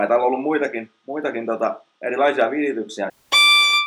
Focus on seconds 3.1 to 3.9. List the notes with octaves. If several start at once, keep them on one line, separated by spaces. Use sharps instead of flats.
D6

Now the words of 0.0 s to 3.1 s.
Ja täällä on ollut muitakin, muitakin tota, erilaisia virityksiä.